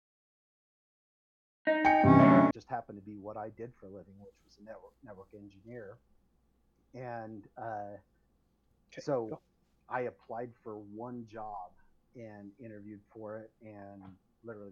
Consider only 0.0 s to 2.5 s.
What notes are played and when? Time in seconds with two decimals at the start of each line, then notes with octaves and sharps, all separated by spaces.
1.67 D#4
1.85 G5 G#5 C#7
2.03 G2 C3 E3 C#4
2.19 A2 D3 F#3 E5